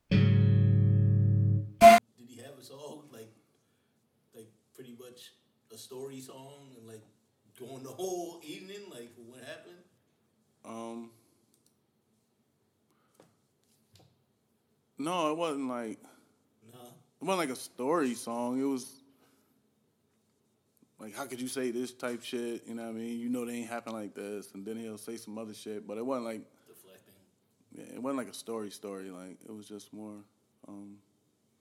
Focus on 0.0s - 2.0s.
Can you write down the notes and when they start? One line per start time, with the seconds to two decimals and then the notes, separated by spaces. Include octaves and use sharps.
0.11 G#2 C#3 F#3
1.82 A3 F5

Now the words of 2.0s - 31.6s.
did he have a song like like pretty much a story song and like going the whole evening like what happened? Um, no, it wasn't like No. it wasn't like a story song. It was like, how could you say this type shit? You know what I mean? You know they ain't happen like this, and then he'll say some other shit, but it wasn't like Deflecting. Yeah, it wasn't like a story story. Like it was just more. Um,